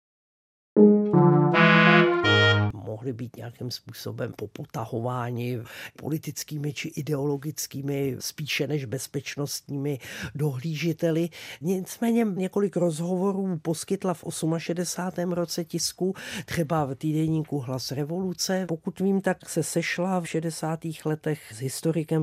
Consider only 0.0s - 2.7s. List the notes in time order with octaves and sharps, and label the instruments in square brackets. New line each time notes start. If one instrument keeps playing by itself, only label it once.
[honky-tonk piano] G#3
[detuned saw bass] D3 [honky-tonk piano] F3
[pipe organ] E3 G#3 [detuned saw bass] E4
[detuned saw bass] F4
[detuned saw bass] G#2 [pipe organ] A#4 D#5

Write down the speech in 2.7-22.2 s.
mohli být nějakým způsobem poputahováni politickými či ideologickými, spíše než bezpečnostními dohlížiteli. Nicméně několik rozhovorů poskytla v 68. roce tisku, třeba v týdenníku Hlas revoluce. Pokud vím, tak se sešla v 60. letech s historikem